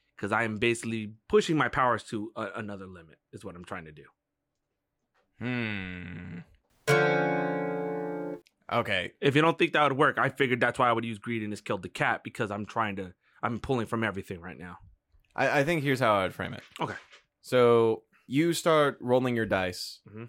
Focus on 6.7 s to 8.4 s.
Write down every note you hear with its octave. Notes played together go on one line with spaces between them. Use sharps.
D3 F3 C#4